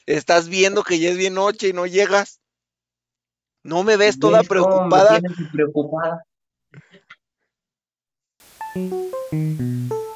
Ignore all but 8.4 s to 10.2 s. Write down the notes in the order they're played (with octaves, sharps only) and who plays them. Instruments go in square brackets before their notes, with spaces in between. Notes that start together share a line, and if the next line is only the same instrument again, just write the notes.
[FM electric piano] A5
F#3
F#4
C5
D#3
B2
A4